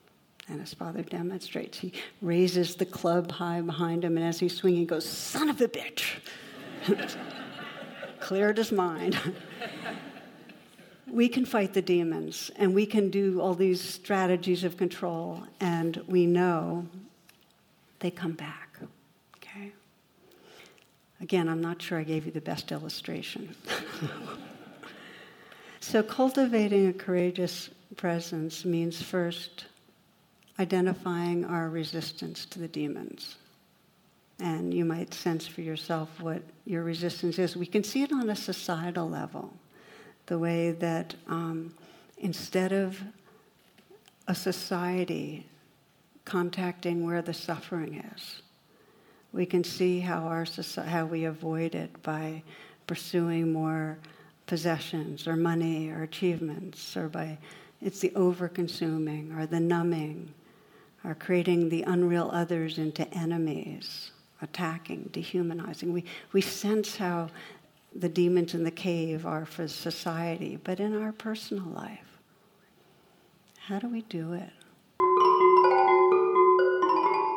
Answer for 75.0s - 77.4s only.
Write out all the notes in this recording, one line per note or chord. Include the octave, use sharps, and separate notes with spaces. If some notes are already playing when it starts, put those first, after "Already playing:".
Already playing: F#4
A4 C6
B5
F#4
B5
C5 A5
G5
A5
F#4
A4
F#4
C5
E4 C6
B5
A5
G4 B5
A5